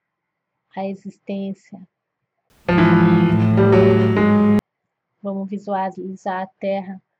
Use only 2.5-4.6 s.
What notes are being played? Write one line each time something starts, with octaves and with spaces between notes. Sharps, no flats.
G#2 F3
E3
A2
G3
F#3
G#2 G#3